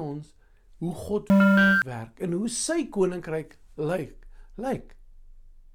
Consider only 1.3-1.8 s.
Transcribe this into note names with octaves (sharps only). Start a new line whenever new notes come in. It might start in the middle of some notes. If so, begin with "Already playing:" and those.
Already playing: G3
F6
G6